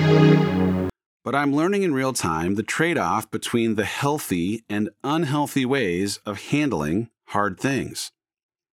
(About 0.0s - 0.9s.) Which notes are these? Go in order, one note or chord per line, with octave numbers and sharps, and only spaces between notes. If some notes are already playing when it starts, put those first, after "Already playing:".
Already playing: F#2 D#3 G#4
F#2